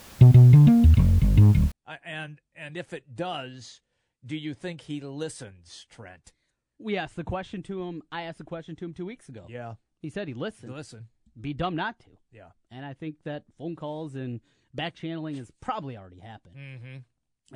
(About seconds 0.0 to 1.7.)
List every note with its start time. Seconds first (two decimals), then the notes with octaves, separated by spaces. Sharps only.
0.21 B2
0.34 B2
0.53 D3
0.67 A#3
0.84 D#2
0.97 F1
1.22 G1
1.37 G#2
1.55 D1